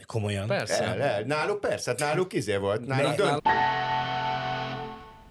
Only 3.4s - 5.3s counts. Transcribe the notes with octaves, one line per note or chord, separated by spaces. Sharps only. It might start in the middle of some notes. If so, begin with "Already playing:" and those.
C3 A3 F#5 A5 A#6